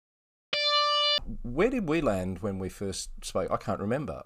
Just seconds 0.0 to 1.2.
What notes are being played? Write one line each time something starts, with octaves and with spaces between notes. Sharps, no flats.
D5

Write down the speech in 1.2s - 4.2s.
where did we land when we first spoke? I can't remember.